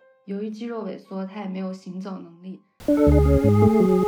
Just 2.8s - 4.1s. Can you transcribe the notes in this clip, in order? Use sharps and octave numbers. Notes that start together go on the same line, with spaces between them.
D4
A4
D2 G#4
C#4
G#2
A3
F#3